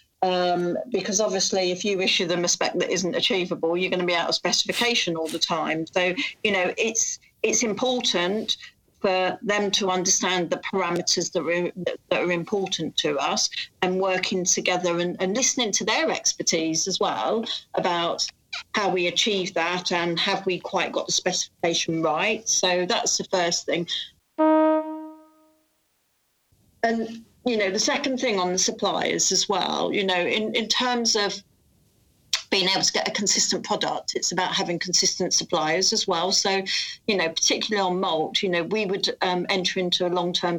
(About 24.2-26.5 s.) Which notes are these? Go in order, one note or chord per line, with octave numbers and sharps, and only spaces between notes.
D#4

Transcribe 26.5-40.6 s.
And, you know, the second thing on the suppliers as well, you know, in, in terms of being able to get a consistent product. It's about having consistent suppliers as well. So, you know, particularly on malt, you know, we would um, enter into a long term